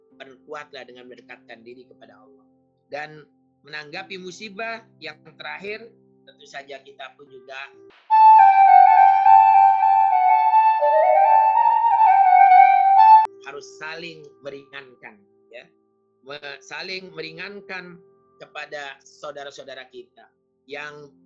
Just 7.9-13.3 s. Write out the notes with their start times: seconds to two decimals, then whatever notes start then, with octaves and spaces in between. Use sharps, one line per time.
8.11 A5
8.39 G5
8.68 F#5
8.87 A5
8.97 G5
9.26 A5
9.54 G5
9.82 A5
10.11 F#5
10.30 A5
10.49 A5
10.81 D5
10.92 D#5
11.03 F#5
11.14 G5
11.25 A5
11.54 A#5
11.62 A5
11.70 A#5
11.82 A#5
11.91 G5
11.97 A5
12.07 F#5
12.11 G5
12.25 F#5
12.39 G5
12.50 F#5
12.58 G5
12.97 A5